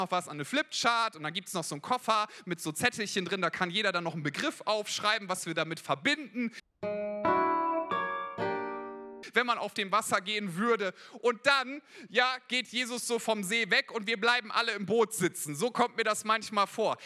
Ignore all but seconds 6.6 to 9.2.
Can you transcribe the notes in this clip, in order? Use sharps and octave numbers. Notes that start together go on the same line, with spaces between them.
G#3
D4 E4 F#4
A#4 C#5 D6
A#3 D4 G4